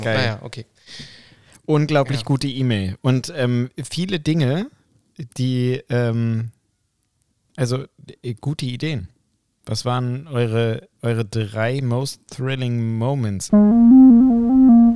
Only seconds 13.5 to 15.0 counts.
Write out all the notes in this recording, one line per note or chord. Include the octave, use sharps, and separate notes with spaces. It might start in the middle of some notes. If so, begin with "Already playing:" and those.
G#3
A#3
C4
A#3
C4
A#3
C4
A#3